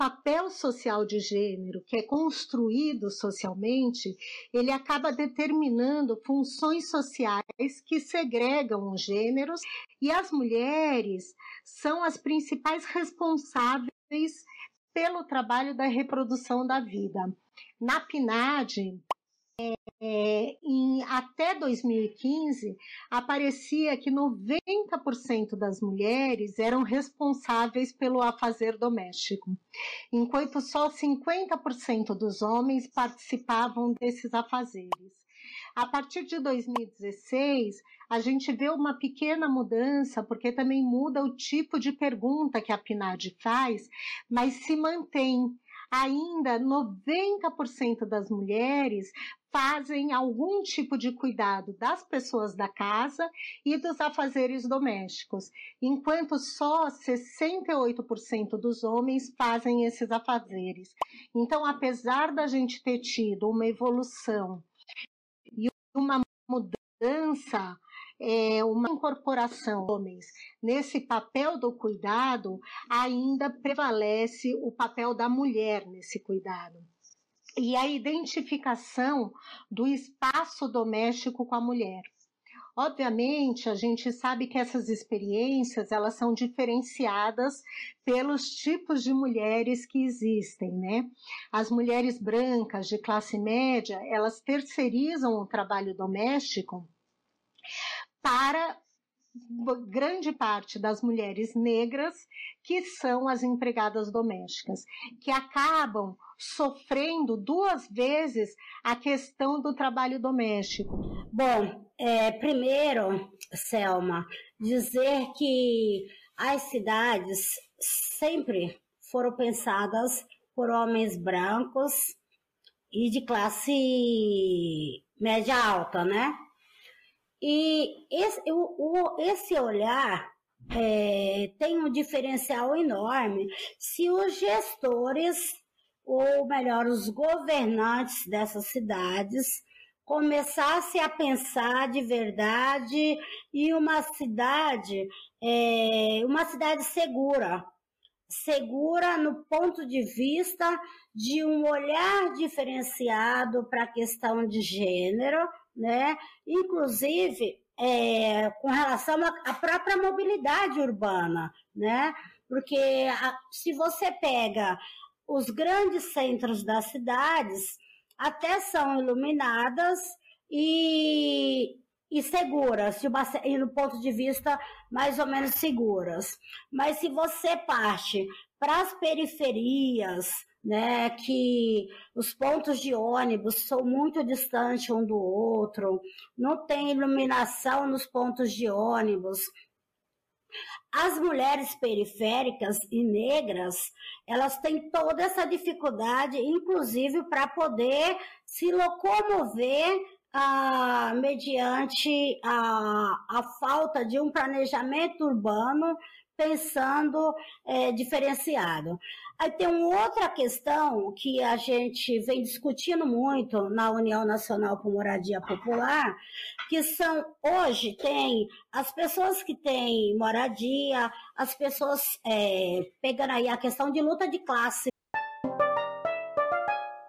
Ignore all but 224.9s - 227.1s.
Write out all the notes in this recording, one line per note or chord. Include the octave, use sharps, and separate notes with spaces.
A5
C4
D5
A#5
E5
D5
F5
G#5